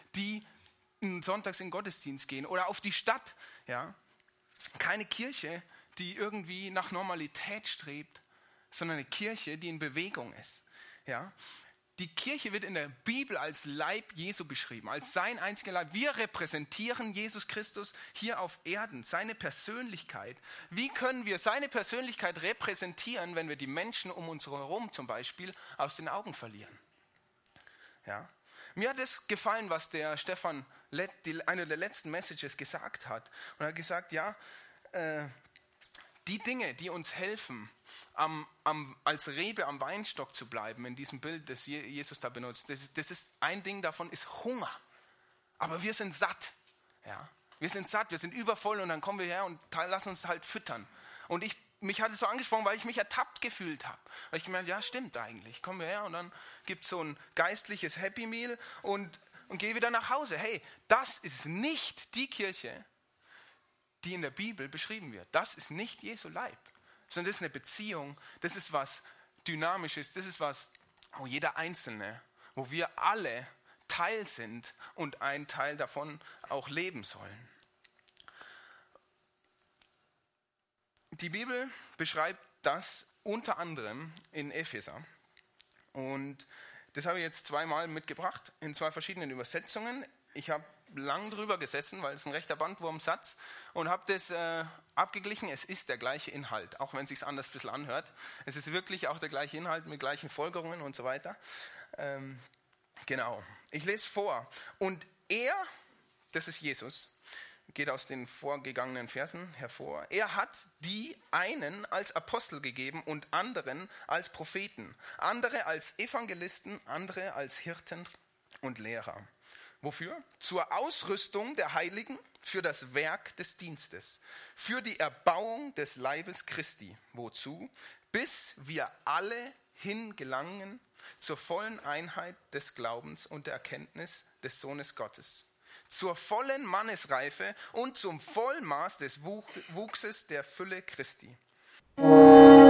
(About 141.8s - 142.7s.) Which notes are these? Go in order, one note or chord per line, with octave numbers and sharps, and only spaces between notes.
D#3 C#4